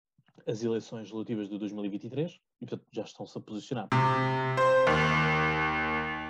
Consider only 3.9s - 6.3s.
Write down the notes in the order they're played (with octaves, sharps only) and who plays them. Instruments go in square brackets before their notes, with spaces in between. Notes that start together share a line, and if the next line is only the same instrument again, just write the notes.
[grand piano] C3
C5
D#2